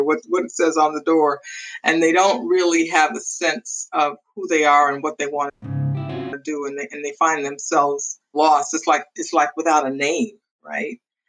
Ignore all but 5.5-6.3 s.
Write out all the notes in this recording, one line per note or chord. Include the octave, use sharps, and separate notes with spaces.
G#2 C#3
E4 G4
C4 C#4 F4 F#4